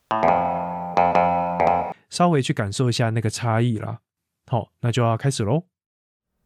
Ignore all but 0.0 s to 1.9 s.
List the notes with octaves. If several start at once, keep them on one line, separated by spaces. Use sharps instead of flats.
A2
E2
F2
F2
F2
E2
F2